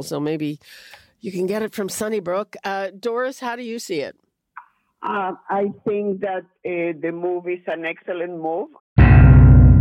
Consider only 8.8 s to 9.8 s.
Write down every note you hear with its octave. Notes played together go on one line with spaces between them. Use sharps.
B1 F#2 C#3